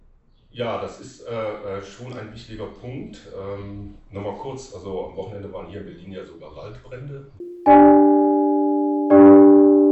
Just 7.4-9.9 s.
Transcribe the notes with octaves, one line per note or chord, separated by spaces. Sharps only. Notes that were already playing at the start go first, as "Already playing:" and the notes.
Already playing: F4
D4 G4 D5 G#5
D4 G4 D5